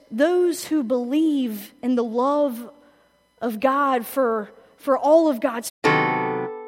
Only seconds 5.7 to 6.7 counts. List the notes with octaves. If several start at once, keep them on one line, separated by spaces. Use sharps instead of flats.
C3 D#3 F#3 B3 A4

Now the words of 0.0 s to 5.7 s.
those who believe in the love of God for, for all of God's